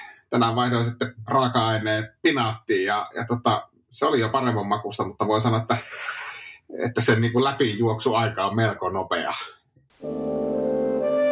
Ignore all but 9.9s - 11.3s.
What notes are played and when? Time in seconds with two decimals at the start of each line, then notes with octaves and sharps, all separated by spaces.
10.03 D#2 D3 A3 C4 D5
10.53 C5
11.01 C4 D5